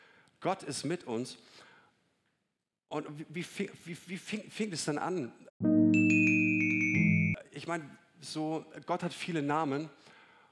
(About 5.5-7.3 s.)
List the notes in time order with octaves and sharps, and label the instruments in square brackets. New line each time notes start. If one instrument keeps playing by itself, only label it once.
[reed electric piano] A2 F#3 A#3 D#4
[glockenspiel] E7
D#7
D7
C#7
D7
C#7
[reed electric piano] G#2 E3 G#3 [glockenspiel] C7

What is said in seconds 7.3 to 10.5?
Ich meine, so, Gott hat viele Namen.